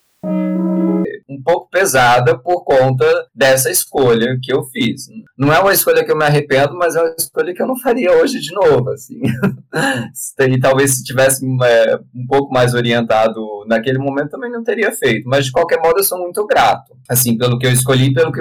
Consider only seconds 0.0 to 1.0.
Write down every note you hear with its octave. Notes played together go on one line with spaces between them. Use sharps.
F#3 D#4
E4
D#4
E4
G#4